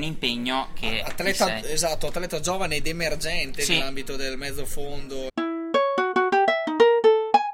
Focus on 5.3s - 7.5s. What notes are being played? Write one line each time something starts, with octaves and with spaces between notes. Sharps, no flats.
E4
C#5
F#4
F#4
G4
E5
D#4
A#4
A4
G#5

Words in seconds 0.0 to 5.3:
impegno che Atleta, esatto, atleta giovane ed emergente Sì. nell'ambito del mezzo fondo